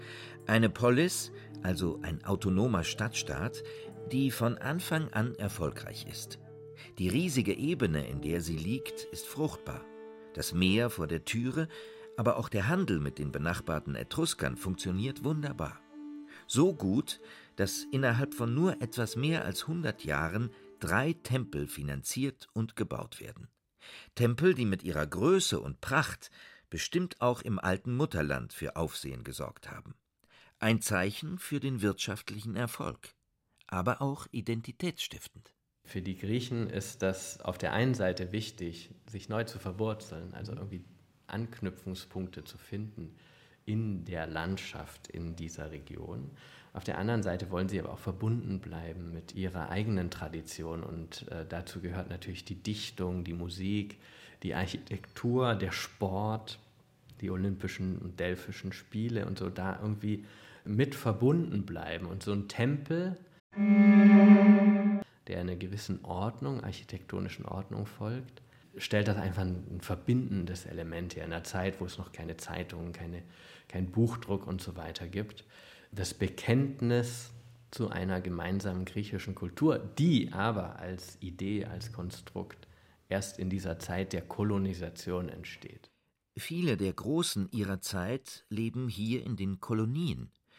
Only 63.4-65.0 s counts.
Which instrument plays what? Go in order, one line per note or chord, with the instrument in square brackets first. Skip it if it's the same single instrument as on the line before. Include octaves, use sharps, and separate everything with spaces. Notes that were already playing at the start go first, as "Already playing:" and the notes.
[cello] G3 G#3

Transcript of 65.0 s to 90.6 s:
der einer gewissen Ordnung, architektonischen Ordnung folgt, stellt das einfach ein verbindendes Element her, in einer Zeit, wo es noch keine Zeitungen, keine, kein Buchdruck und so weiter gibt. Das Bekenntnis zu einer gemeinsamen griechischen Kultur, die aber als Idee, als Konstrukt erst in dieser Zeit der Kolonisation entsteht. Viele der Großen ihrer Zeit leben hier in den Kolonien,